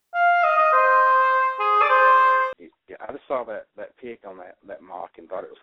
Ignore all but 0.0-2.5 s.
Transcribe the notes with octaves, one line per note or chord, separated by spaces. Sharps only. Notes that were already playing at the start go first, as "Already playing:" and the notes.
F5
D#5
D#5
C5
G#4
D5
C5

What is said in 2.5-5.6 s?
yeah, I just saw that that pick on that that mock and thought it was